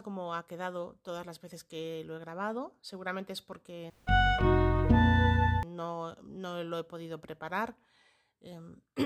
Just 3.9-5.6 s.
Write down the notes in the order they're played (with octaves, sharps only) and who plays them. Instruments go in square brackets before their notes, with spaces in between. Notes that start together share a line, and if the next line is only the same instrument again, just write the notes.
[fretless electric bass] F#1 [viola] F#5
[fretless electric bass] F1 [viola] D#4 F#4
[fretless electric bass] A#1 F2 A#3 [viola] B4 A5